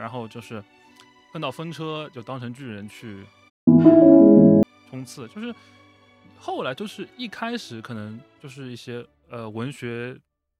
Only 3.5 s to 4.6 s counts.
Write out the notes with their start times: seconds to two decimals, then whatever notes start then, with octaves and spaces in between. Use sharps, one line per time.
3.67 E3
3.84 E4
4.01 C#4
4.19 G#3
4.37 E3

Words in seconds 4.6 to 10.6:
冲刺。就是后来就是一开始可能就是一些呃文学